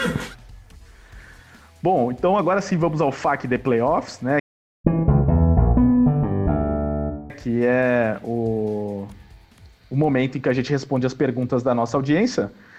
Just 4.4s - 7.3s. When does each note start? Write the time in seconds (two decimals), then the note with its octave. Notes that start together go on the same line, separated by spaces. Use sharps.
4.86 E3
5.07 C#2
5.28 E2
5.56 A#1
5.77 B3
6.06 D3
6.23 G2
6.47 D2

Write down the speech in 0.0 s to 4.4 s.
Bom, então agora sim vamos ao FAQ de Playoffs, né?